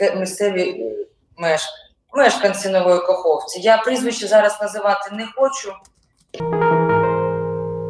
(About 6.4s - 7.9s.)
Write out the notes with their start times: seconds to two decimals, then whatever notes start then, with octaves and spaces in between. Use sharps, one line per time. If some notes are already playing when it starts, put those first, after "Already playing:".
Already playing: E3 A#4
6.52 E3 G#4
6.61 A#4
6.71 E3
6.89 G#2 A#4
7.03 C5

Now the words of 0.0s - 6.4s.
місцеві е, мешканці нової Каховці. Я прізвище зараз називати не хочу